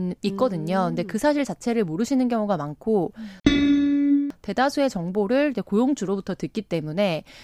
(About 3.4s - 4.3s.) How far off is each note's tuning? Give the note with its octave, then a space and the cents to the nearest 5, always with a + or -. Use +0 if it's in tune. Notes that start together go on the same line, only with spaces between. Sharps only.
C#4 +45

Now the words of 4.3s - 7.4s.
대다수의 정보를 고용주로부터 듣기 때문에